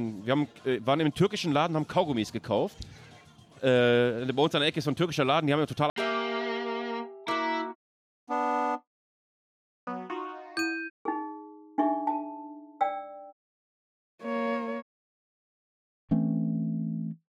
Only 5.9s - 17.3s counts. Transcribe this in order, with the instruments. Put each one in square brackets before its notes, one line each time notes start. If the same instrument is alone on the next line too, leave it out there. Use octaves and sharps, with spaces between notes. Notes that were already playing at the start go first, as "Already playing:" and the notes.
[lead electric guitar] A#3 [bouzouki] G4 E5 G#5
[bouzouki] A#3 F#4 [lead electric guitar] E4
[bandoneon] B3 D4
[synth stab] F#3 B3
D#4 F4 F#4
[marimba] E4 [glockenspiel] G6 D#7
[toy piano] D#4 G#4
D4 D#4 G#4 E5 C#6
A5
D5 G5 E6
[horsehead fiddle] A#3 C#5
[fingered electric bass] E3 A3 C4 C#4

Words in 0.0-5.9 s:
wir haben, äh, waren im türkischen Laden, haben Kaugummis gekauft. Äh, bei uns an der Ecke ist so ein türkischer Laden, die haben ja total